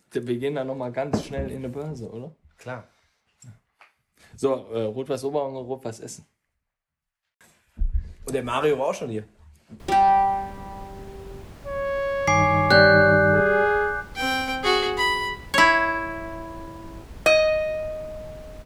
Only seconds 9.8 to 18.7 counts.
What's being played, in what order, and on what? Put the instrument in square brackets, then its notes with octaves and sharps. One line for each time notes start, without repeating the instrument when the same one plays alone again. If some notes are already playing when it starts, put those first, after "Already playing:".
[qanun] G3 G4
[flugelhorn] C#5
[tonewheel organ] G2 D#3 [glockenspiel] G#5 D6 C7
[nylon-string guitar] G3 [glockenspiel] F#6 G6
[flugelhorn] G#4
[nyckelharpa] C4 G5
F#4 G#4
B5
[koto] E4 C#5
[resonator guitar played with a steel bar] D#5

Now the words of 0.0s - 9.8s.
Wir gehen da nochmal ganz schnell in eine Börse, oder? Klar. So, äh, Rot-Weiß Oberhausen und Rot-Weiß Essen. Und der Mario war auch schon hier.